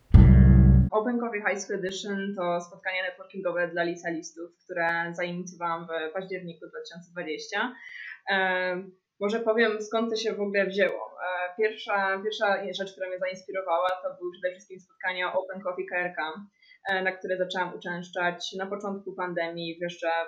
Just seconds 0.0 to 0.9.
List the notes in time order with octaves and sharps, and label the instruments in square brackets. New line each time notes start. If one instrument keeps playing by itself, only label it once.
[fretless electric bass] C2 F#2 A2 [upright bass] G3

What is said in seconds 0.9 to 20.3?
Open Coffee High School Edition to spotkanie networkingowe dla licealistów, które zainicjowałam w październiku 2020. E, może powiem, skąd to się w ogóle wzięło. E, pierwsza, pierwsza rzecz, która mnie zainspirowała, to były przede wszystkim spotkania Open Coffee KRK, na które zaczęłam uczęszczać na początku pandemii, jeszcze